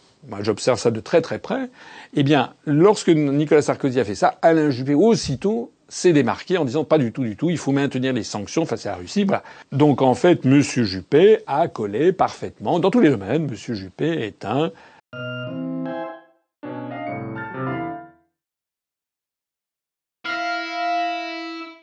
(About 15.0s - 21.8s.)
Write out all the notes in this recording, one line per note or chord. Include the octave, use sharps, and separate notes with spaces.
B2 D#5 F6
E3 C4
E4 C5 E5 G5 G#5
B2 C#4 D4
D4 D#5 F5 G5
C2 A2 C#5 C#7
A5 F6 G6 A6
C3 F#3
E2 D3 E4 F5 B5
E4 F5 A#6